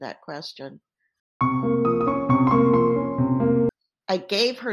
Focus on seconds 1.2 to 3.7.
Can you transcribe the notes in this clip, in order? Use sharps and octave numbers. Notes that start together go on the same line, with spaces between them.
C3 C#6
A#3
F3 D#6
D#6
C#4 C#6
C3 C#6
C6
A#3 C#6
F3 C6
C#4
C3
A#3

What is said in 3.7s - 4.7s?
I gave her